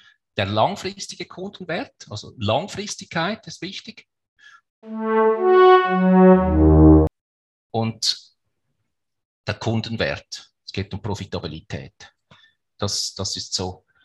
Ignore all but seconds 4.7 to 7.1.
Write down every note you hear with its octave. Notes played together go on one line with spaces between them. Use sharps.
A3
F#4
F#3
D#2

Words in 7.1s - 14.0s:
und der Kundenwert. Geht um Profitabilität. Das, das ist so